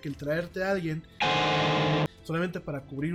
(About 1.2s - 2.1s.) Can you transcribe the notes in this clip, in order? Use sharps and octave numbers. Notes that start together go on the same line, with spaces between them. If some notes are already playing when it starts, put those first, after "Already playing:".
D3 D#3 C5 F#5 G#5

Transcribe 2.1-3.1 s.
solamente para cubrir